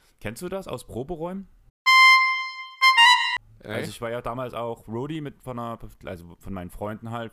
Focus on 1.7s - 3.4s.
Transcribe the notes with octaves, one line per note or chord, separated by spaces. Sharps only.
C6
C6
A#5
B5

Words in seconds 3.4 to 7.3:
Äh? Also ich war ja damals auch Roadie mit von einer, also von meinen Freunden halt